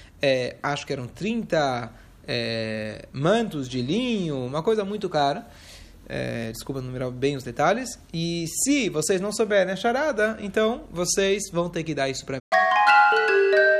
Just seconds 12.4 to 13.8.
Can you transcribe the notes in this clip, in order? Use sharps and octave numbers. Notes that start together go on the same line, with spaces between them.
E5 F#5 C#6 G#6 A#6
G#5 C6
F6 F#6 B6 E7 F7
A4 F#6
G4 G#6 E7
D#5 G6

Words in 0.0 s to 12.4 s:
é, acho que eram 30 é, mantos de linho, uma coisa muito cara. É, desculpa numerar bem os detalhes. E se vocês não souberem a charada, então vocês vão ter que dar isso para